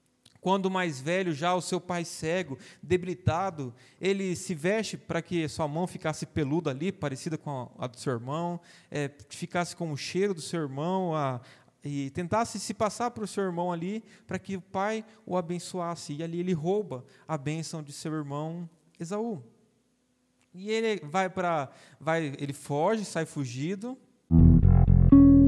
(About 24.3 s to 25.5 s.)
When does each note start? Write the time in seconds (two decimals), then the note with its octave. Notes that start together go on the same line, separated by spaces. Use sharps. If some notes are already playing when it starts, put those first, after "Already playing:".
Already playing: E2
24.39 F1
24.63 F1
24.88 F1
25.12 E1 C#4